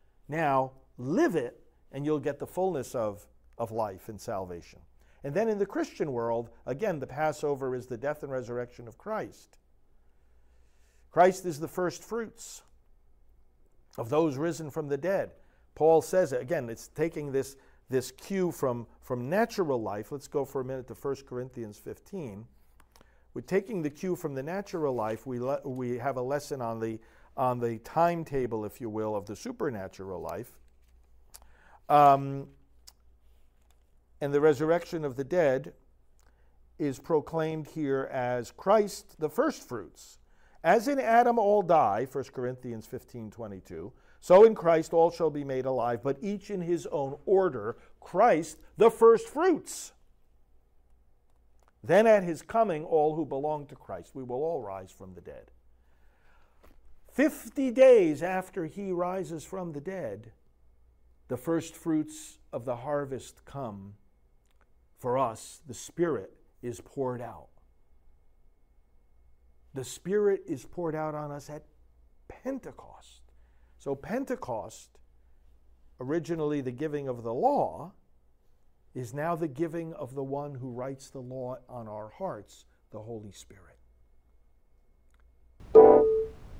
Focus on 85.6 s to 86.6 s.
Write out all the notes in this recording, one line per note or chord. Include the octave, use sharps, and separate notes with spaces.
C2 B2 G3 B3 D4 A4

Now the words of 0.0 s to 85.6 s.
Now live it, and you'll get the fullness of, of life and salvation. And then in the Christian world, again, the Passover is the death and resurrection of Christ. Christ is the first fruits of those risen from the dead. Paul says it again, it's taking this, this cue from, from natural life. Let's go for a minute to 1 Corinthians 15. We're taking the cue from the natural life. We, le- we have a lesson on the, on the timetable, if you will, of the supernatural life. Um, and the resurrection of the dead is proclaimed here as Christ, the first fruits as in Adam all die, 1 Corinthians 15 22, so in Christ all shall be made alive, but each in his own order. Christ, the first fruits. Then at his coming, all who belong to Christ, we will all rise from the dead. Fifty days after he rises from the dead, the first fruits of the harvest come. For us, the Spirit is poured out. The Spirit is poured out on us at Pentecost. So, Pentecost, originally the giving of the law, is now the giving of the one who writes the law on our hearts, the Holy Spirit.